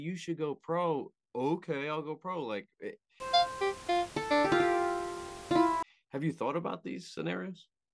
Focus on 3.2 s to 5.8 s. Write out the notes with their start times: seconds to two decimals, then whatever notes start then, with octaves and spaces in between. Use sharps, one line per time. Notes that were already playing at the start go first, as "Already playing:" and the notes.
Already playing: C5
3.33 F5
3.61 G4
3.89 F4
4.16 A4
4.31 D4
4.45 G4
4.52 F4
4.60 G4
5.51 E4 F4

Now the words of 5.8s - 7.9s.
have you thought about these scenarios?